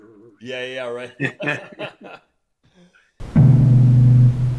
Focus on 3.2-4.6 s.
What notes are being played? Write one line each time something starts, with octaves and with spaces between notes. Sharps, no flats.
B2 D3 E3 A3